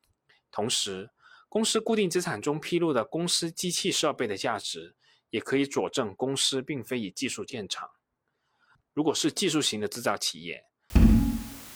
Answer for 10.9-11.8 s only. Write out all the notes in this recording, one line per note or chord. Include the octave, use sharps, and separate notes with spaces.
C#4
A#3
C#4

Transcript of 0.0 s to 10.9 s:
同时，公司固定资产中披露的公司机器设备的价值，也可以佐证公司并非以技术见长。如果是技术型的制造企业，